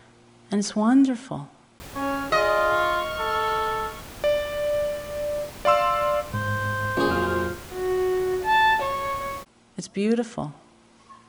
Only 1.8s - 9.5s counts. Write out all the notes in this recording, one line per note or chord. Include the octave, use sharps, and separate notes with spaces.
C#4 C#5 F6
F4 G#4 D5 D#5
C#6 F6
A4
D5
D5 F5 C6 E6
G#2 C5
A#1 C#3 F4 G#4
F2 F#3 F6
F#4
A5
C#5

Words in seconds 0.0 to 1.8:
And it's wonderful.